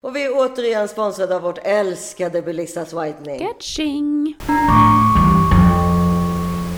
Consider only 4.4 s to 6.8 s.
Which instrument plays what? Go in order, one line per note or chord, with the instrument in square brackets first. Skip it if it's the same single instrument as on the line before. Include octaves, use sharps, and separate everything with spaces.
[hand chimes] D4 A#5
[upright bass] A2 [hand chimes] C#6 D6
[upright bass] G2 E3
F2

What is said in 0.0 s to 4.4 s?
Och vi är återigen sponsrade av vårt älskade Belissas Whitening. Catching!